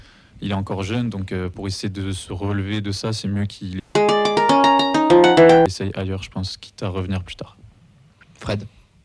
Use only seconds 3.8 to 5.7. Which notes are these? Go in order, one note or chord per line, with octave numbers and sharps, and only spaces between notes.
G#3
D5
D6
A#4
C#4
A#5
A#5
D#4
F3
F#5
E3
G5